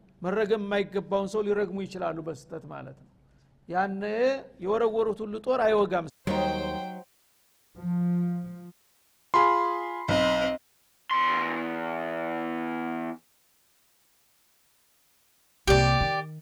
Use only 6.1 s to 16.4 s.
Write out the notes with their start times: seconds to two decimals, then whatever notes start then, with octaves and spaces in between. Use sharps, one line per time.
6.27 D#2 F#3 G3 D#4 C5 G5
7.78 F3
9.34 F4 G#4 B5 C6
10.08 B1 C4 D#5
11.11 E2 C6
15.67 C2 A#3 G4 D5
16.01 D#3